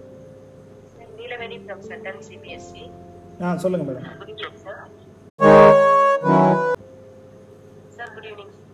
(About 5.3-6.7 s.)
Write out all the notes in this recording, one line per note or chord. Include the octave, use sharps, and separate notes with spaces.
D#3 G#3 D#4 C#5
D#3 F#3 C#4 E4 B4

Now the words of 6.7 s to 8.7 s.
sir good evening